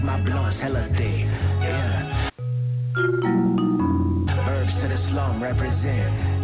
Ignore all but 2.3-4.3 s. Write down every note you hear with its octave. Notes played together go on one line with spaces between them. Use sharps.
B2
F4 F#4 F6
F#3 G3 A#3 E4
D#4
F2 C#4 B5